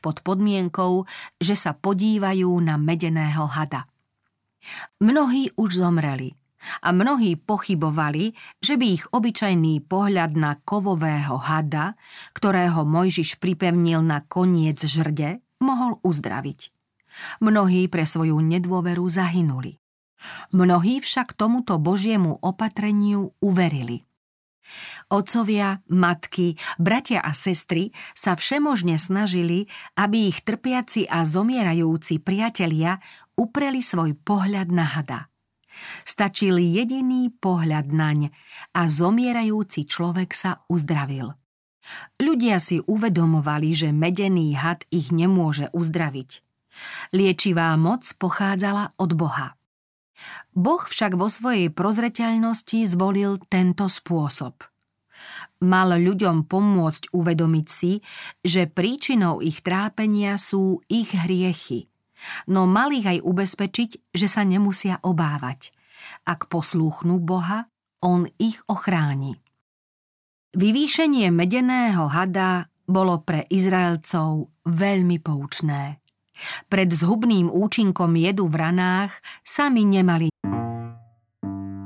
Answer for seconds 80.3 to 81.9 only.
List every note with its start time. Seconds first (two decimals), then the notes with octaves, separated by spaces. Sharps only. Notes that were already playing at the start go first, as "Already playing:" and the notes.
80.44 G2
80.52 A#2
81.43 G2